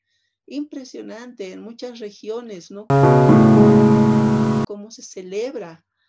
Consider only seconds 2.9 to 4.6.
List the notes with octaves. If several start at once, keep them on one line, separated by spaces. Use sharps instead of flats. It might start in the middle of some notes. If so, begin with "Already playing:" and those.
Already playing: C#3
B2
A2
G#3